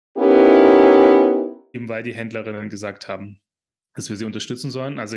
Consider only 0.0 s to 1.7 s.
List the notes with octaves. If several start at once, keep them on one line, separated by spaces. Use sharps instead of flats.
B3 C#4 D#4 E4 G4 A#4